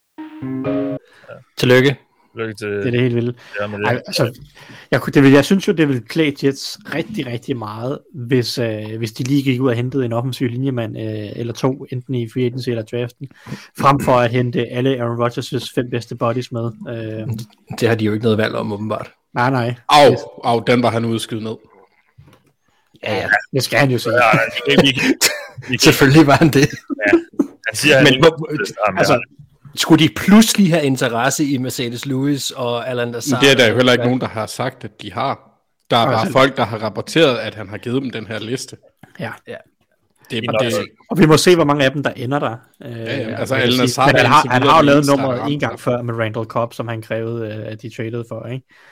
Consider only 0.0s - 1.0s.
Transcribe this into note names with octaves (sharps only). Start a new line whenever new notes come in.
D#4
C3
C#3 G#4 C5 D#5